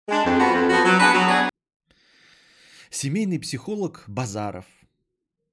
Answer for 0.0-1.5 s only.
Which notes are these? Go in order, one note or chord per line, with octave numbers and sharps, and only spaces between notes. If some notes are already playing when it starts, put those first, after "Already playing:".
G#3 D4
F2
F3 B3 F#4
F2
F3 B3 F#4
F#3
B3 D4 G#4 B4
F#3
B3 D4 G#4 B4